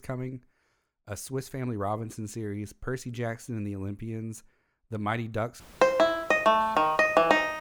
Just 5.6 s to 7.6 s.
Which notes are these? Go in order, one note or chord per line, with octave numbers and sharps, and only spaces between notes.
C5
E4
D#5
A3
D#3
D#5
E3
D#4